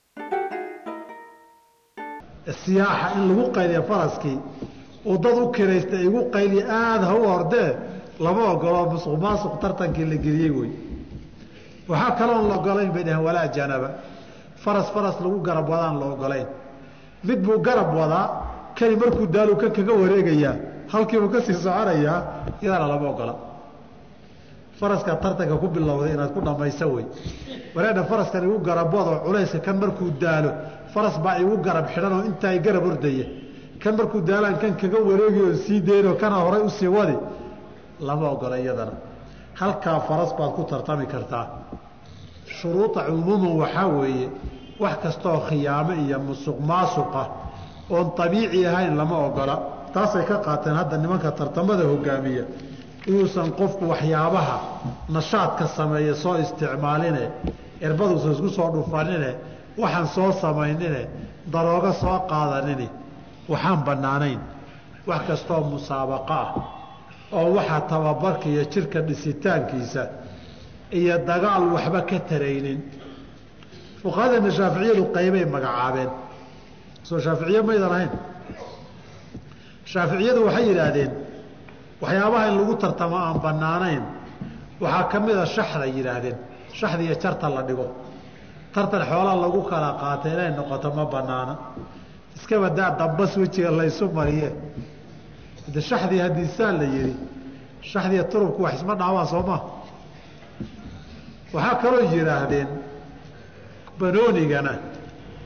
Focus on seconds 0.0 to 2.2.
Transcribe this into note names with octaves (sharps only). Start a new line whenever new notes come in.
D4 A4
F#4 G4 A4 F#5
D#4 F4 F#4 G#4
E4 A#4 D#5
A#4
D4 A4